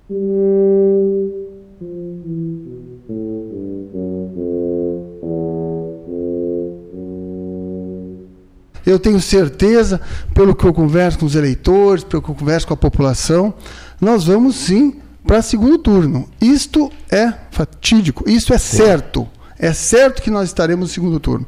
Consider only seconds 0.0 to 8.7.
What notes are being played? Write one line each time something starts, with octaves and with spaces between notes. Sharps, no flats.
G3
F3
E3
B2
A2
G2
F#2
F2
E2
F2
F#2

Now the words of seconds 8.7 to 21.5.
eu tenho certeza, pelo que eu converso com os eleitores, pelo que eu converso com a população, nós vamos sim para segundo turno. Isto é fatídico, isso é certo. É certo que nós estaremos no segundo turno.